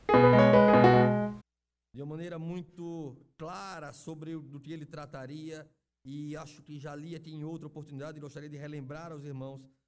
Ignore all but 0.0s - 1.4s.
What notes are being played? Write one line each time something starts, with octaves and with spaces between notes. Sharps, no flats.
B2 G#4
B4
G#3
C#5
G#3 B4
G#4
B2
F#4
G#3